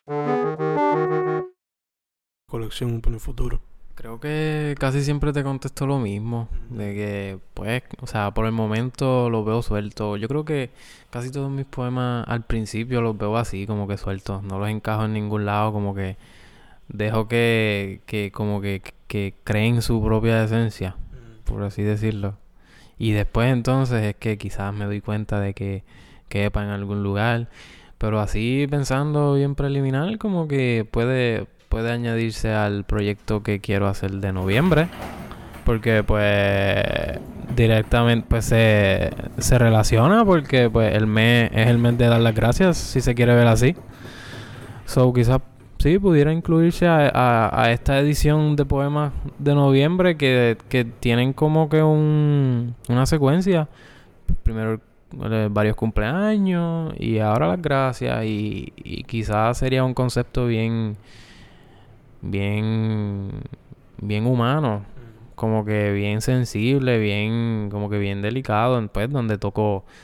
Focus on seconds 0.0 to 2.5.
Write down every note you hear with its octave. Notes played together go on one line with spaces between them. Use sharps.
D3 A4
B3 G#4
D#3
D#3 G4
G#4
D4 G4
D#3 F#4
D#3
D#3